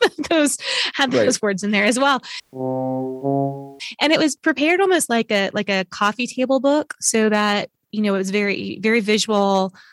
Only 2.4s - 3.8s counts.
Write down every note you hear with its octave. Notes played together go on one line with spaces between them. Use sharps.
C3
C#3